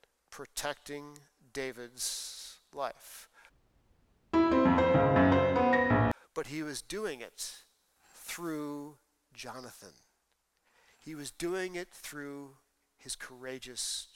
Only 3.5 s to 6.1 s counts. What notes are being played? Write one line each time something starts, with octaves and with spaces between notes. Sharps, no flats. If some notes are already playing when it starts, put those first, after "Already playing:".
E4
C4
F2
C5
C#2
F#2
C5
B3
A#6
A#1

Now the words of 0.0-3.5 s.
protecting David's life,